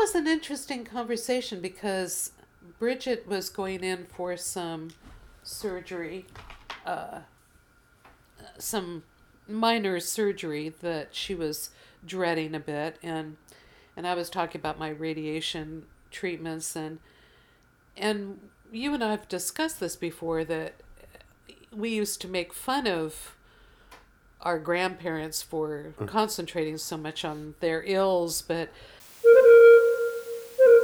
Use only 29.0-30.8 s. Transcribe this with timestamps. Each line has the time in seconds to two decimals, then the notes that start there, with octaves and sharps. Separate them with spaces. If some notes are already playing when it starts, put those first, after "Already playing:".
29.24 A#4
29.34 C5
29.43 A#4
30.59 C5
30.67 A#4